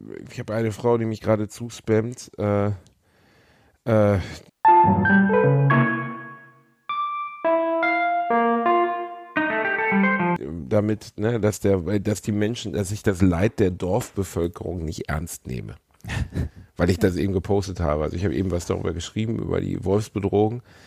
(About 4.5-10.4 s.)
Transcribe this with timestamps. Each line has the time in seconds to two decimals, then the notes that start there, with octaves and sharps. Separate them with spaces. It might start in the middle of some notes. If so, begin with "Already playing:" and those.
4.65 F4 A5
4.84 E2 G2 A#2 F#3
5.05 G3 G6
5.29 A4 B4
5.44 C#3
5.70 C3 A#3 E4 C#6 G#6
6.89 D6
7.45 E4
7.83 F5
8.30 A#3
8.66 F4
9.37 D#4
9.50 A3
9.65 G4
9.78 A4
9.92 G3
10.03 C5
10.20 F3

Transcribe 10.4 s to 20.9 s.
damit, ne, dass der, dass die Menschen, dass ich das Leid der Dorfbevölkerung nicht ernst nehme. Weil ich das eben gepostet habe. Also ich habe eben was darüber geschrieben, über die Wolfsbedrohung.